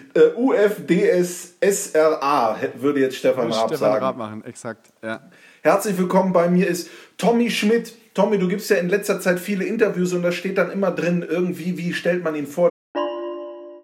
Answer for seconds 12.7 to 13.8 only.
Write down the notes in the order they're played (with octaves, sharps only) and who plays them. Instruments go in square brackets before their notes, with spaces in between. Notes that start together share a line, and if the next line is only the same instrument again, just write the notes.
[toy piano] D4 F4 D5 B5 C6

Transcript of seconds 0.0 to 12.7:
Uh, UFDSSRA würde jetzt Stefan Raab Stefan sagen. Raab machen, exakt. Ja. Herzlich willkommen bei mir ist Tommy Schmidt. Tommy, du gibst ja in letzter Zeit viele Interviews und da steht dann immer drin, irgendwie, wie stellt man ihn vor?